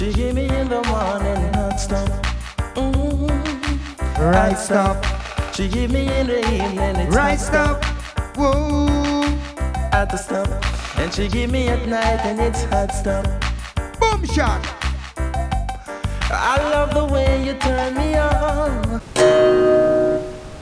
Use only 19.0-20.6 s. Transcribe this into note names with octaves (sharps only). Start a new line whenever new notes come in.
D2 B2 D#3 D#5